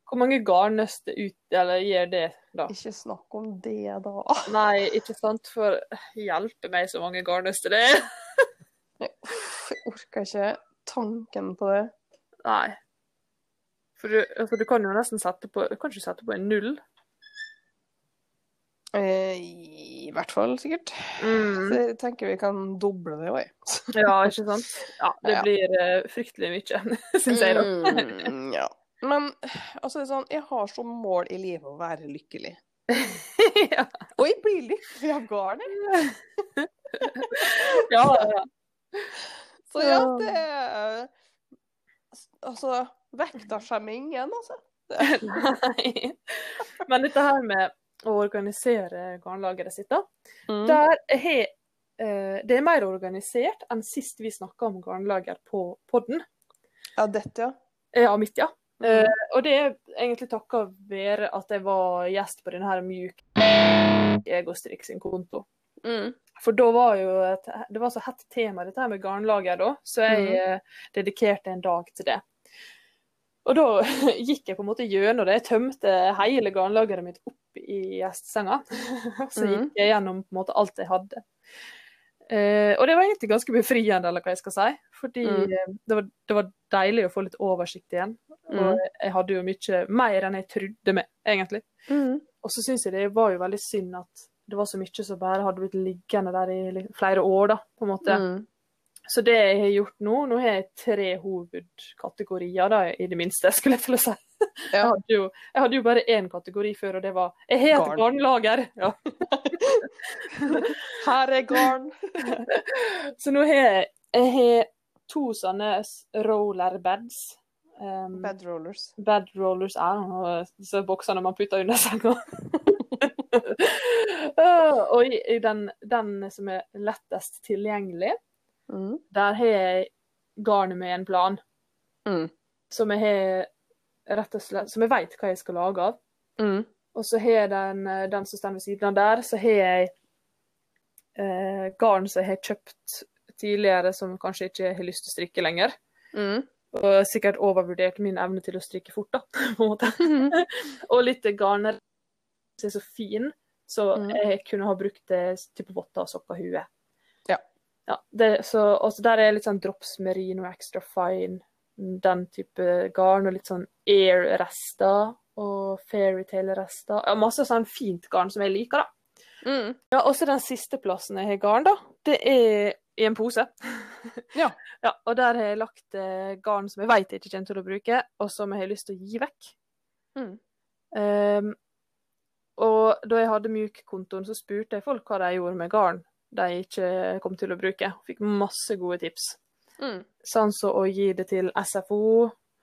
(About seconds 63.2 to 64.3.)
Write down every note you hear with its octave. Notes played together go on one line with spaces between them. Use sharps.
G#2 E5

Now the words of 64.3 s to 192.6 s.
Egostrikk sin konto. Mm. For da var jo et, det var så hett tema, dette her med garnlager, da, så jeg Mhm. eh, dedikerte en dag til det. Og da gikk jeg på en måte gjennom det. Jeg tømte hele garnlageret mitt opp i gjestesenga. så Mhm. gikk jeg gjennom på en måte alt jeg hadde. Eh, og det var egentlig ganske befriende, eller hva jeg skal si. Fordi Mm. det, var, det var deilig å få litt oversikt igjen. Og jeg hadde jo mye mer enn jeg trodde med, egentlig. Mm. Og så syns jeg det var jo veldig synd at det var så mye som bare hadde blitt liggende der i flere år, da, på en måte. Mm. Så det jeg har gjort nå, nå har jeg tre hovedkategorier, da, i det minste, skulle jeg til å si. Jeg hadde jo, jeg hadde jo bare én kategori før, og det var Jeg har et garnlager! Ja. Her er garn. Så nå har jeg, jeg har to sånne rollerbeds. roller beds. Um, Bedrollers. bed rollers er noe, disse boksene man putter under senga. Uh, og i, i den, den som er lettest tilgjengelig, Mm. der har jeg garnet med en plan. Mm. Som jeg har rett og slett Som jeg vet hva jeg skal lage av. Mm. Og så har den, eh, den som står ved siden av der, så har jeg eh, garn som jeg har kjøpt tidligere, som kanskje ikke har lyst til å strikke lenger. Mm. Og sikkert overvurdert min evne til å strikke fort, da. på en måte. og litt garner som er så fin, så Mm. jeg kunne ha brukt det til votter og sokker og hue. Ja. Det, så, også der er litt sånn drops merino extra fine, den type garn, og litt sånn air-rester og fairytale-rester. Ja, masse sånn fint garn som jeg liker, da. Mm. Ja, også den siste plassen jeg har garn, da, det er i en pose. Ja. ja. Og der har jeg lagt eh, garn som jeg vet jeg ikke kommer til å bruke, og som jeg har lyst til å gi vekk. Mm. Um, og da jeg hadde mjukkontoen, så spurte jeg folk hva de gjorde med garn de ikke kom til å bruke. Fikk masse gode tips. Mm. Sånn som å gi det til SFO,